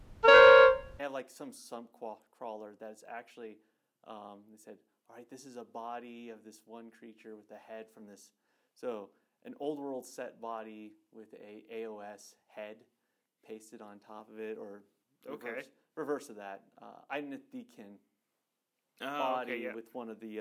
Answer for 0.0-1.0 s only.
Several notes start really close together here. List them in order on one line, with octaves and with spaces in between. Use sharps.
A#4 C#5 C5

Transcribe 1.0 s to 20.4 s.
have like some sump crawler that's actually, um, they said, all right, this is a body of this one creature with a head from this. So an old world set body with a AOS head pasted on top of it, or Okay. reverse, reverse of that. Uh, Einethikin Oh, body okay, yeah. with one of the